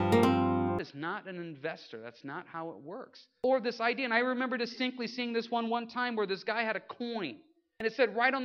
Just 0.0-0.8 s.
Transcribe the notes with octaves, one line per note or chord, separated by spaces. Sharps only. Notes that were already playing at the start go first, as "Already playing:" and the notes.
Already playing: G2 F3
A#3
C4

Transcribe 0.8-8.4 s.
is not an investor. That's not how it works. Or this idea, and I remember distinctly seeing this one one time where this guy had a coin, and it said right on